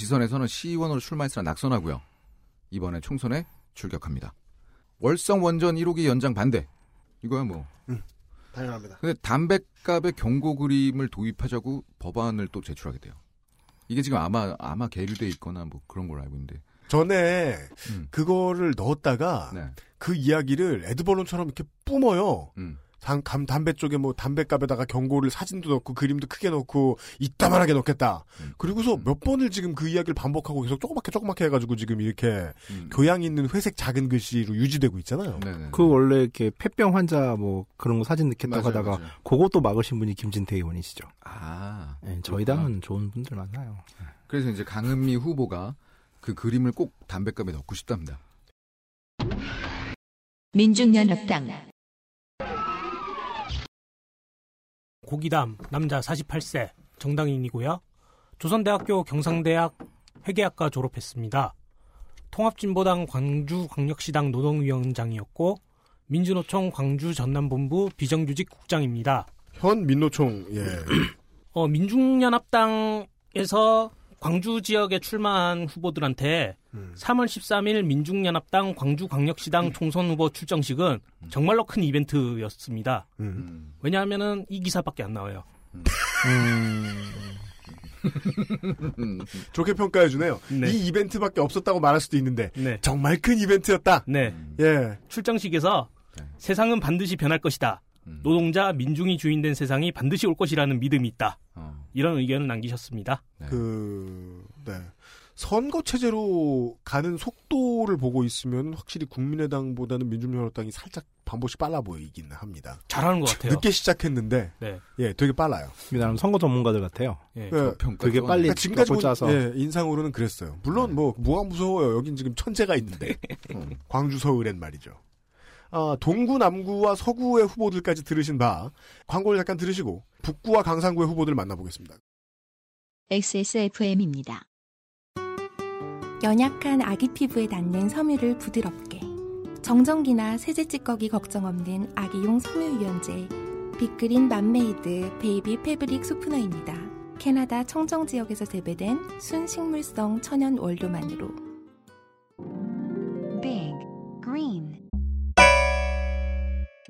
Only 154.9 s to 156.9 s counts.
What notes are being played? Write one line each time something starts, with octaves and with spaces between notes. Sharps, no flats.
C#2
C2 C#5 D5 E5 F#5 B5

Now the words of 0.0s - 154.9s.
지선에서는 시의원으로 출마했으나 낙선하고요. 이번에 총선에 출격합니다. 월성 원전 1호기 연장 반대. 이거야 뭐. 당연합니다. 근데 담배값의 경고 그림을 도입하자고 법안을 또 제출하게 돼요. 이게 지금 아마 아마 계류돼 있거나 뭐 그런 걸로 알고 있는데. 전에 음. 그거를 넣었다가 네. 그 이야기를 에드벌론처럼 이렇게 뿜어요. 음. 감, 감 담배 쪽에 뭐 담배값에다가 경고를 사진도 넣고 그림도 크게 넣고 이따만하게 넣겠다. 음. 그리고서 몇 번을 지금 그 이야기를 반복하고 계속 조그맣게 조그맣게 해가지고 지금 이렇게 음. 교양 있는 회색 작은 글씨로 유지되고 있잖아요. 네네. 그 원래 이렇게 폐병 환자 뭐 그런 거 사진 넣겠다고 맞아요, 하다가 맞아요. 그것도 막으신 분이 김진태 의원이시죠. 아. 예, 저희. 당은 좋은 분들 많아요. 그래서 이제 강은미 후보가 그 그림을 꼭 담배값에 넣고 싶답니다. 민중연합당 고기담 남자 48세 정당인이고요. 조선대학교 경상대학 회계학과 졸업했습니다. 통합진보당 광주광역시당 노동위원장이었고 민주노총 광주 전남본부 비정규직 국장입니다. 현 민노총 예. 어, 민중연합당에서 광주 지역에 출마한 후보들한테 음. 3월 13일 민중연합당 광주광역시당 총선 후보 출정식은 정말로 큰 이벤트였습니다. 음. 왜냐하면은 이 기사밖에 안 나와요. 좋게 평가해 주네요. 네. 이 이벤트밖에 없었다고 말할 수도 있는데 네. 정말 큰 이벤트였다. 네. 예. 출정식에서 세상은 반드시 변할 것이다. 노동자, 민중이 주인된 세상이 반드시 올 것이라는 믿음이 있다. 어. 이런 의견을 남기셨습니다. 그, 네. 선거 체제로 가는 속도를 보고 있으면 확실히 국민의당보다는 민주연합당이 살짝 반보씩 빨라 보이긴 합니다. 잘하는 것 같아요. 늦게 시작했는데, 네. 예, 되게 빨라요. 이 나름 선거 전문가들 같아요. 예. 예. 평가 되게 빨리 그러니까 지금까지 짜서 예, 인상으로는 그랬어요. 물론 뭐 뭐가 무서워요. 여긴 지금 천재가 있는데 음, 광주 서울엔 말이죠. 아, 동구 남구와 서구의 후보들까지 들으신 바 광고를 잠깐 들으시고 북구와 강상구의 후보들 만나보겠습니다. XSFM입니다. 연약한 아기 피부에 닿는 섬유를 부드럽게 정전기나 세제 찌꺼기 걱정 없는 아기용 섬유 유연제 빅그린 맘메이드 baby fabric softener입니다. 캐나다 청정 지역에서 재배된 순식물성 천연 원료만으로 Big Green